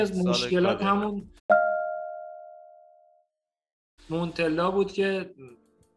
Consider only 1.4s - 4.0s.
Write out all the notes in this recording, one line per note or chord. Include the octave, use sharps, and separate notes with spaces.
D#5 F5 F6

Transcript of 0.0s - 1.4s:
از مشکلات همون